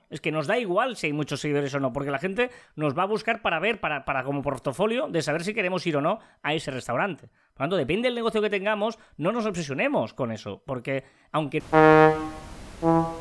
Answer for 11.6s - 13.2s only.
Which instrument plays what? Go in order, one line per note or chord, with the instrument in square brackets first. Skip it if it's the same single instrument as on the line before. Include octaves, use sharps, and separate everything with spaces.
[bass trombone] D#3
E3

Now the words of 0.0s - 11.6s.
Es que nos da igual si hay muchos seguidores o no, porque la gente nos va a buscar para ver, para, para como portafolio, de saber si queremos ir o no a ese restaurante. Por lo tanto, depende del negocio que tengamos, no nos obsesionemos con eso, porque aunque